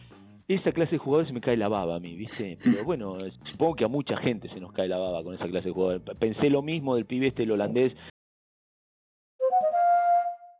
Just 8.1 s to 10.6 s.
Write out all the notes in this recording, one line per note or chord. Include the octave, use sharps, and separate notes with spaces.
C5
F#5
D#5
F5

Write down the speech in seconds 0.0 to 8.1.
esa clase de jugadores me cae la baba a mí, ¿viste? Pero bueno, supongo que a mucha gente se nos cae la baba con esa clase de jugadores. Pensé lo mismo del pibe este, el holandés,